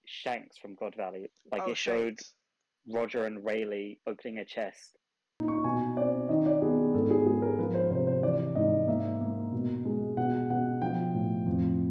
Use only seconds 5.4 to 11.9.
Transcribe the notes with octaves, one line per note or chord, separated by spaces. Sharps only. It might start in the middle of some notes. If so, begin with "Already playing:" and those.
Already playing: A#2 D#4
C#6
B2 G#5
C4 D5
D#3 D#5
D5
B3 G#4
G#2 A4
G#4
G#3 G#4
A#4
F3 B4
C5
C3 C5
C5
E3 D5
G#2 D#5
A#3 E5
A#3
B2
G#3
B2 F#5
B2 F#5
F3 G5
A2
F2